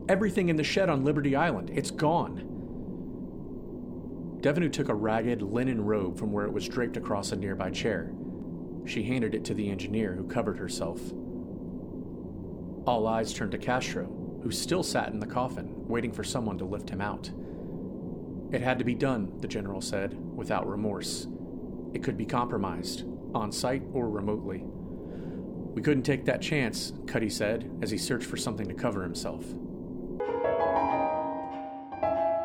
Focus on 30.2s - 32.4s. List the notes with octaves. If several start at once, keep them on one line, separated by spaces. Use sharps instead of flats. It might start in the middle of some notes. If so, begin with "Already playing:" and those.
Already playing: G#4 B4
A#4
C#5 E5
G#5 B5
G5 A#5
D#5 G5
G5
E5 G#5